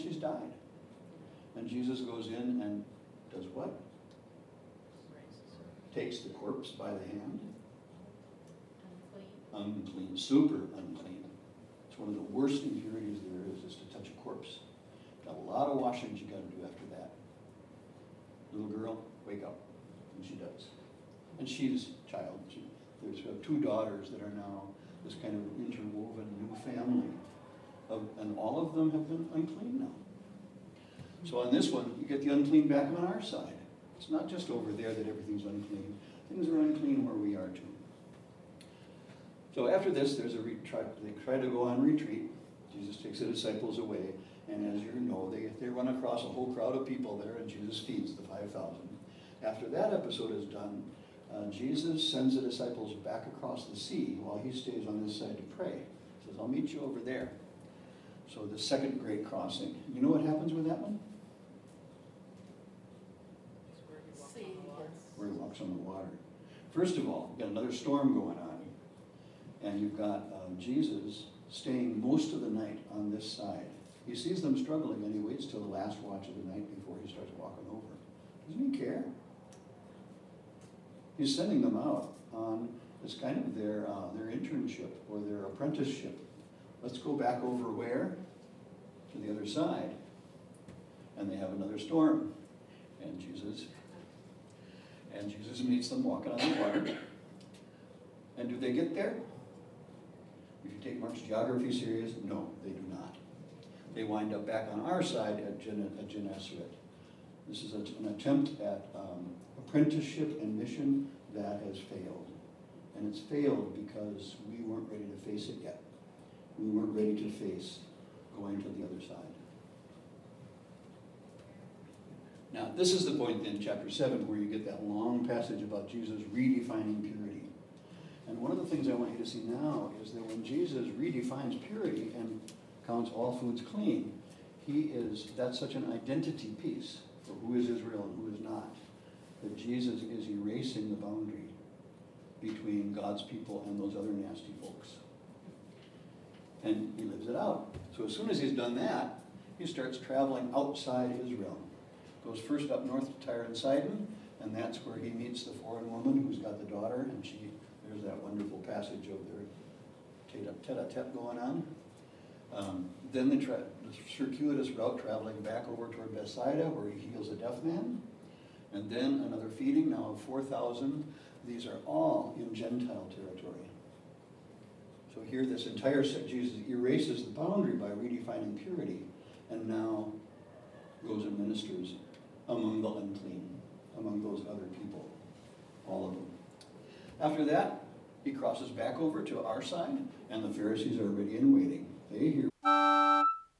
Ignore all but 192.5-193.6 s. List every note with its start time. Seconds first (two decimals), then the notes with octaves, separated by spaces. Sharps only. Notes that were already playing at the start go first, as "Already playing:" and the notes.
192.65 D4 G5 E6